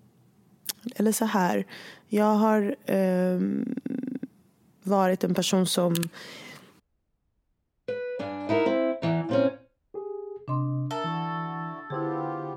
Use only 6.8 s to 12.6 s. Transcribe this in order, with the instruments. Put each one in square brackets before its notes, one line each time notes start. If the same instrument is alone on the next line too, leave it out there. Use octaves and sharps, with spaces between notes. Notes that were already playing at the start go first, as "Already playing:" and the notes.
[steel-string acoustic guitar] B4
G2 D4 G#5
D#4 E4 F#4 A#4
C4 E4
E2 E3 D#4
A#2 C4 C#4
[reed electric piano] G4 G#4
[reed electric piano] C3 D#5 [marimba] D4 C6
[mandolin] A4 [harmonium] A#4 [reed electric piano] E5
[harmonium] D3 E4 F#4 [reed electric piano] E3
[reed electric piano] D3 C5 [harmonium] B3 F4 G4 [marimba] E4 G#4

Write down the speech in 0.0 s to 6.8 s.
eller så här. Jag har ehm, varit en person som